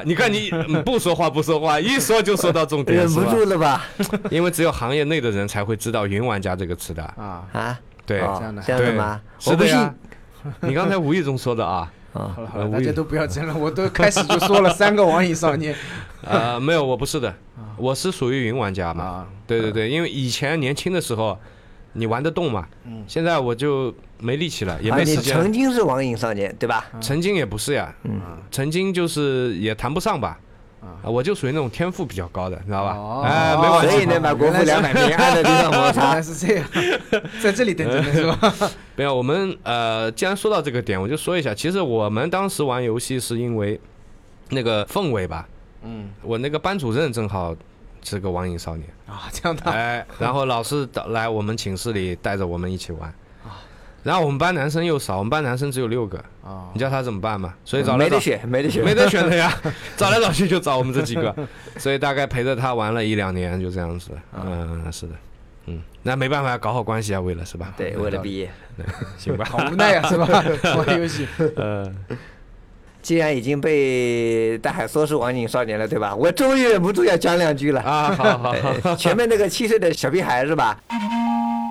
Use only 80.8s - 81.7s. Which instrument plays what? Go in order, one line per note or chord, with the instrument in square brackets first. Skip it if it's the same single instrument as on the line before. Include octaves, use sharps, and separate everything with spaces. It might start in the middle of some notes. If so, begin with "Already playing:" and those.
[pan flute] A#3 [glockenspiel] A#5
[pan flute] G#3
[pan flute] A#3 [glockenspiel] A#5
[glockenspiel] G#5
A#5